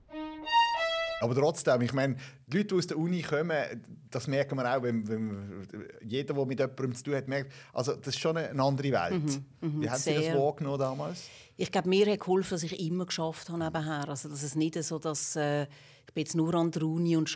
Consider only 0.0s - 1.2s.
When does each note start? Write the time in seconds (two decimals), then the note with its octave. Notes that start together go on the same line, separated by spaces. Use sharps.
0.10 D#4
0.46 A#5
0.78 E5